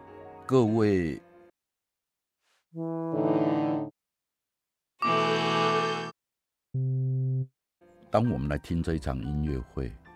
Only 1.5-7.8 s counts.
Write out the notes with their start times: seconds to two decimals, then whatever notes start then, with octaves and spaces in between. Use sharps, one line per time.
2.73 E3
3.13 A2 D3 D#4
5.02 B2 E3 A3 F#4 G#4 A4 D6 G6
6.74 C3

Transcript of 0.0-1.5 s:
各位，